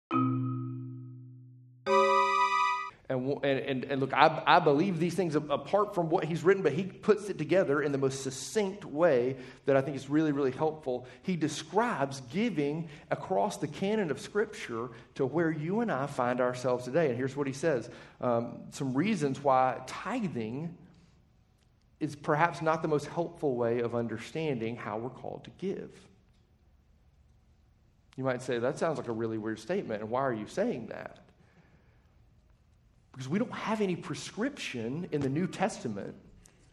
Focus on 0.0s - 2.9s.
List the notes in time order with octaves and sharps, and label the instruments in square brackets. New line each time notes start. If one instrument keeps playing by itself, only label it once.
[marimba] B2 C4 E4
[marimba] G#3 G4 C#5 [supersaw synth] B5 D6 D#6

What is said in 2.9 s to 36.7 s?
And, and, and look, I, I believe these things apart from what he's written, but he puts it together in the most succinct way that I think is really, really helpful. He describes giving across the canon of Scripture to where you and I find ourselves today. And here's what he says um, some reasons why tithing is perhaps not the most helpful way of understanding how we're called to give. You might say, that sounds like a really weird statement, and why are you saying that? Because we don't have any prescription in the New Testament.